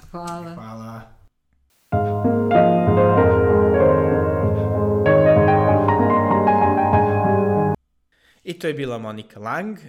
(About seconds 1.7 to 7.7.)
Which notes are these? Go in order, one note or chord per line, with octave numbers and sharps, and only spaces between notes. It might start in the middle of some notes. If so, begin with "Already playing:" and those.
G#2 F5
A#3
F5
F3 D#5
G#2
C5
F2 A#4
G#3
C#5
D#3 C5
F2
G#2
G#3
D#3 C#5
D#5
G#2
G5
G2 G#5
A#5
A#3
C6
G3 A#5
G#5
G2 G#5
G5
G#2 G#5
G3
D#3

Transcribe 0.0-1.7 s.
Hvala. Hvala.